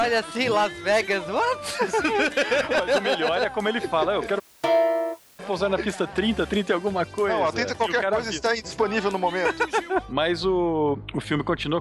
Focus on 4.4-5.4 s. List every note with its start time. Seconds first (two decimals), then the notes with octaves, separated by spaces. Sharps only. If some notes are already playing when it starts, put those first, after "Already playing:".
4.64 E4 F4 A#4 D5 E5